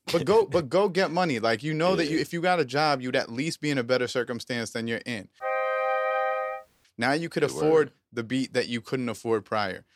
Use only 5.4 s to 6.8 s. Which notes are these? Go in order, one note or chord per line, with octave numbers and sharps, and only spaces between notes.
C5 D#5 G5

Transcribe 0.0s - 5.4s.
But go but go get money. Like you know that you if you got a job, you'd at least be in a better circumstance than you're in.